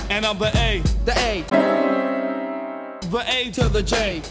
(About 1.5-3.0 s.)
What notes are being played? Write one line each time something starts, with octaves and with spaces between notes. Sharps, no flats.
G3 C4 C#4 D#4 E5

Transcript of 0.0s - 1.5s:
And I'm the A. The A.